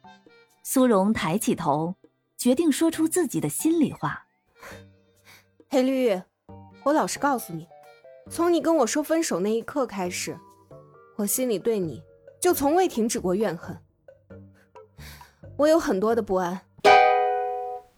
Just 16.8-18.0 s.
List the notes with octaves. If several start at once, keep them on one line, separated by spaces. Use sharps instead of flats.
G#4 B4 D#5 F#5 G5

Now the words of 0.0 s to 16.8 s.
苏荣抬起头，决定说出自己的心里话：“裴丽玉，我老实告诉你，从你跟我说分手那一刻开始。”我心里对你就从未停止过怨恨，我有很多的不安，